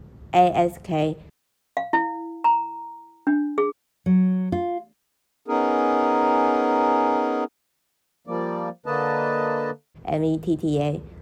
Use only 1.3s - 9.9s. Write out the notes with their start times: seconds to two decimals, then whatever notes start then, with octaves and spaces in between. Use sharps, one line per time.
1.77 F5
1.93 E4
2.44 A#5
3.27 D4
3.58 G#4
4.06 F#3
4.52 F4
5.48 B3 C#4 D#4 G#4 A#4
8.27 F3 G3 A#3 D5
8.86 D3 A#3 B4 D#5 A5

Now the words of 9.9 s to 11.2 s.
M E T T A，